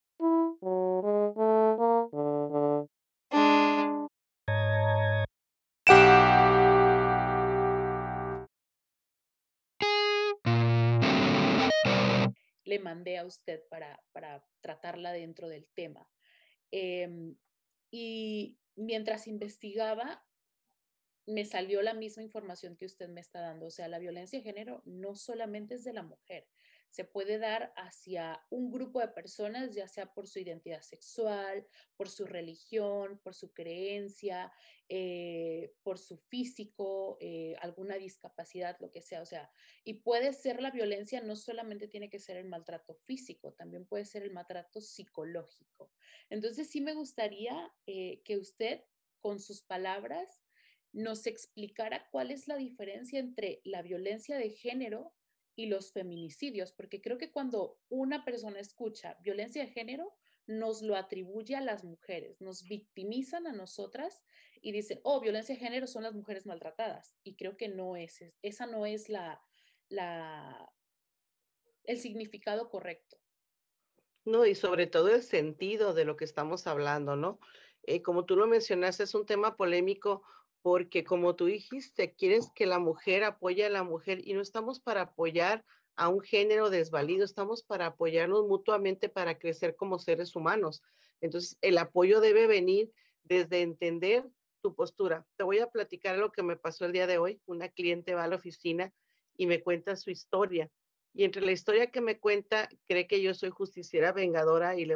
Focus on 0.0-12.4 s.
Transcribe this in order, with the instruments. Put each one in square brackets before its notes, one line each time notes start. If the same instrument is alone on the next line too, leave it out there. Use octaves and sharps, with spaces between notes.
[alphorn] E4
F#3
G#3
A3
A#3
D3
D3
[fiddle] G#3 D4
[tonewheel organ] G#2 C#5 D#5 A5 A#5 G#6
[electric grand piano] B1 G4 F#5 D7 E7
[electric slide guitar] G#4
A#2
D3 F#3 G3 A3 A#3 C4
C4 A4 A#4 G5
D#5
B2 G3 A#4 C5 D5